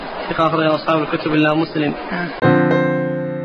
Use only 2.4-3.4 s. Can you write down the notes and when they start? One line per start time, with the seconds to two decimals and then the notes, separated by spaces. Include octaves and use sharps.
2.42 D3 F3 C4 C5
2.71 C5